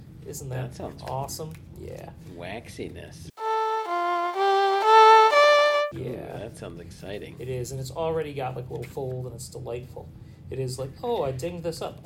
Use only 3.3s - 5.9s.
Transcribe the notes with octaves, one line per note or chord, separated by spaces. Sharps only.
A4
F4
G4
A4
D5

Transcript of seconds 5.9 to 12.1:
Ooh, Yeah. that sounds exciting. it is. And it's already got like a little fold and it's delightful. It is like, oh, I dinged this up.